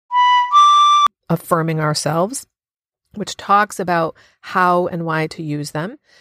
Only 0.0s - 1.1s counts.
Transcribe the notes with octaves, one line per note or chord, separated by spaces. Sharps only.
B5
D6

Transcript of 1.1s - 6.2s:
Affirming Ourselves, which talks about how and why to use them.